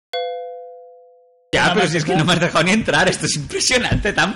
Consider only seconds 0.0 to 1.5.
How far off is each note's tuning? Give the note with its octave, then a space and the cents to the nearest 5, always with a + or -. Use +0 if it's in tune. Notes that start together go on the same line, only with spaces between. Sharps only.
B4 +25 F5 +0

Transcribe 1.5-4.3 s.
ya, pero si es que no me has dejado ni entrar, esto es impresionante, tan